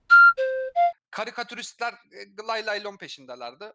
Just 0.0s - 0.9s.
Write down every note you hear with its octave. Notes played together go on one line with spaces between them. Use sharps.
F6
C5
F5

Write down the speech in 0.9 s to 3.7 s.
Karikatüristler e, lay lay lon peşindelerdi.